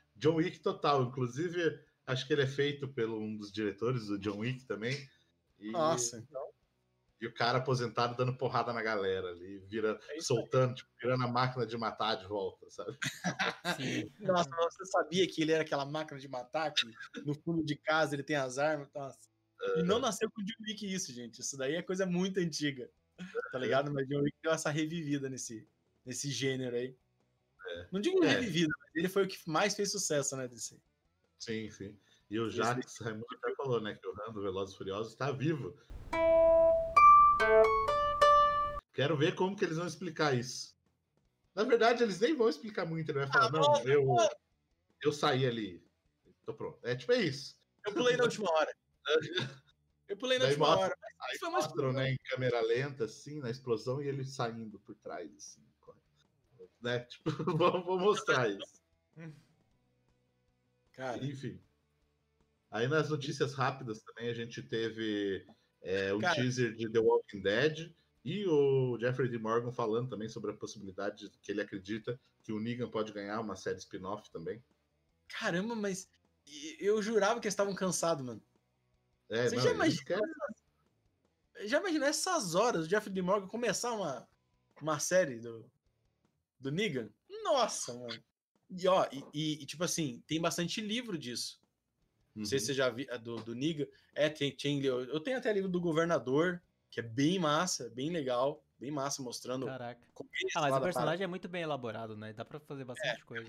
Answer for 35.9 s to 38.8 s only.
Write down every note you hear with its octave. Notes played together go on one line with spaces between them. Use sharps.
E4
D6
A3
C#6
D5
D5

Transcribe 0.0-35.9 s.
John Wick total, inclusive, acho que ele é feito pelo um dos diretores do John Wick também. E, Nossa, então. E o cara aposentado dando porrada na galera ali, vira, é soltando, tipo, virando a máquina de matar de volta, sabe? Sim. Nossa, você sabia que ele era aquela máquina de matar, que no fundo de casa ele tem as armas? Nossa. E não nasceu com o John Wick isso, gente. Isso daí é coisa muito antiga. Tá ligado? Mas John Wick deu essa revivida nesse, nesse gênero aí. É. Não digo é. revivida, mas ele foi o que mais fez sucesso, né, desse. Sim, sim. E o Jacques Raimundo até falou, né, que o Rando Velozes Furiosos está vivo.